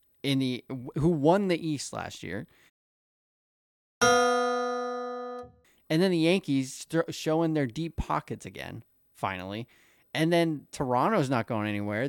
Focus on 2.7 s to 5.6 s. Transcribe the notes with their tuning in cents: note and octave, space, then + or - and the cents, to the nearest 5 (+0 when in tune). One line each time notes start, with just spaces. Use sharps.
B3 +0 F5 +25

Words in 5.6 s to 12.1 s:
and then the Yankees showing their deep pockets again, finally, and then Toronto's not going anywhere.